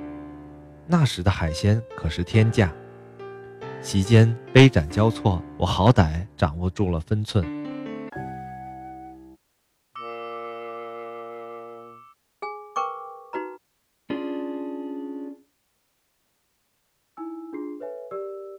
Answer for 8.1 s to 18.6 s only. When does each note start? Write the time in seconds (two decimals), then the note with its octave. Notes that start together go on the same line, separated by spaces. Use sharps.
8.12 C2 F#5 G#6
9.95 A#2 D6 E6 C#7
12.42 G#4 G#5
12.76 A#4 B4 G5 C#6 D6
13.33 D#4 F#4 B4 A#5
14.10 C#4 D4 F4 G#4
17.17 D#4 E4 G#5 E6
17.53 D4 F4 G#4 C6 C7
17.80 A4 B4 C#5 E5 G#5
18.11 G4 A#4 D5 E6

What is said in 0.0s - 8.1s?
那时的海鲜可是天价，席间杯盏交错，我好歹掌握住了分寸。